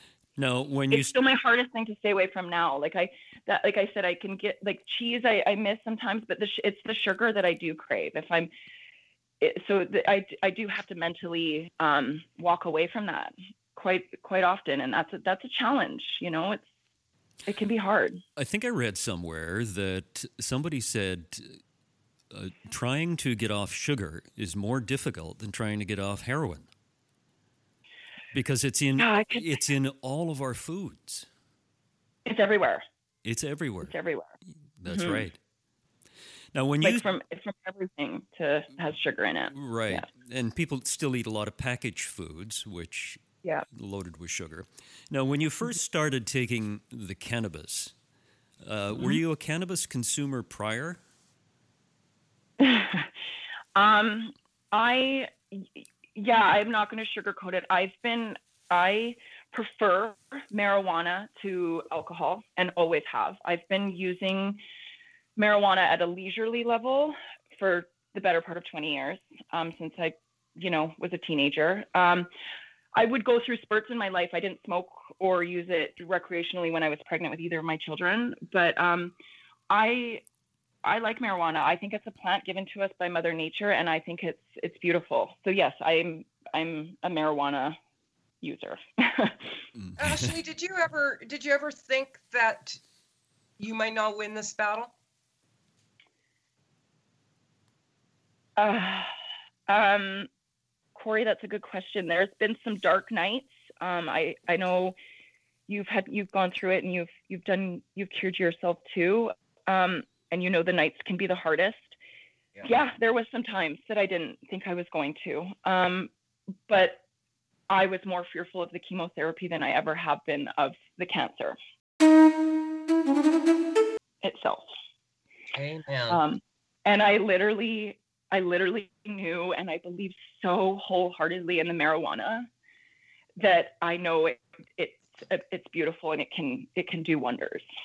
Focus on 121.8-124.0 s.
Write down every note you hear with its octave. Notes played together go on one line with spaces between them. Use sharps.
D#4
E4
C#4
D4
D#4
E4
E4
A4